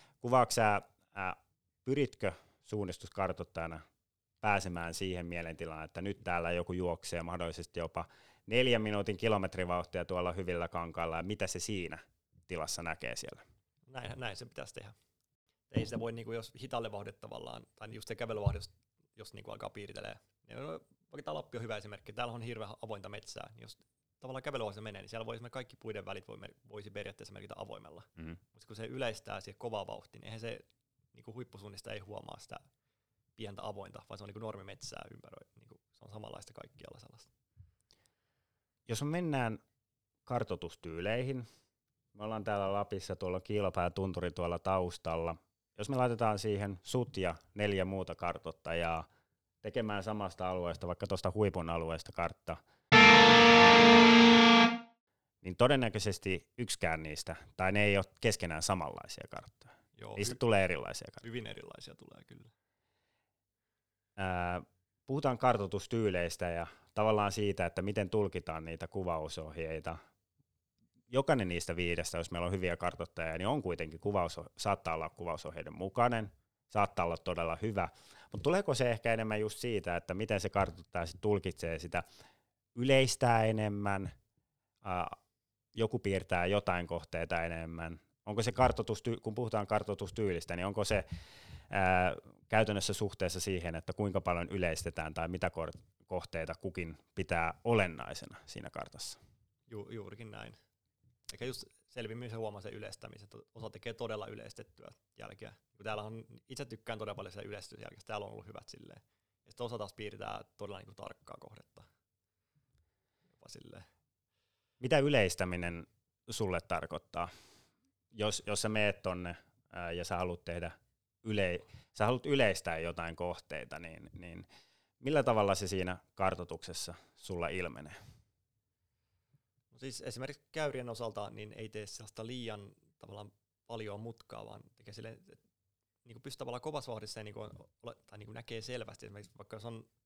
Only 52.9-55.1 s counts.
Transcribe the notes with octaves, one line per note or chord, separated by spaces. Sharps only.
A#3 A4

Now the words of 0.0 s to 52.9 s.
kuvaatko sä, ää, pyritkö suunnistuskartoittajana pääsemään siihen mielentilaan, että nyt täällä joku juoksee mahdollisesti jopa neljän minuutin kilometrivauhtia tuolla hyvillä kankailla, ja mitä se siinä tilassa näkee siellä? Näin, näin se pitäisi tehdä. Ei sitä voi, niin kuin, jos hitalle vauhdit tavallaan, tai just se kävelyvauhdi, jos, jos niin kuin alkaa piiritelee. Niin, vaikka tämä Lappi on hyvä esimerkki, täällä on hirveän avointa metsää, niin jos tavallaan kävelyvauhdissa menee, niin siellä voi kaikki puiden välit voi, voisi periaatteessa merkitä avoimella. Mm-hmm. Mutta kun se yleistää siihen kovaa vauhtia, niin eihän se niin kuin huippusuunnista ei huomaa sitä pientä avointa, vaan se on niin kuin normimetsää ympäröi. Niin kuin, se on samanlaista kaikkialla sellaista. Jos mennään kartotustyyleihin, me ollaan täällä Lapissa, tuolla Kiilopää tunturi tuolla taustalla. Jos me laitetaan siihen sut ja neljä muuta kartottajaa tekemään samasta alueesta, vaikka tuosta huipun alueesta kartta,